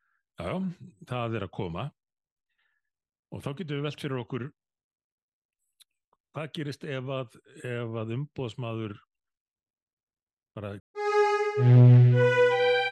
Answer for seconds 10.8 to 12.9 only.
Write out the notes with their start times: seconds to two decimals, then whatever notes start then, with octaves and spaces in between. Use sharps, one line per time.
10.94 G#4
11.56 B2
12.10 B4
12.48 G5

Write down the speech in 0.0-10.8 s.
Já, það er að koma. Og þá getum við velt fyrir okkur hvað gerist ef að, að umbóðsmaður bara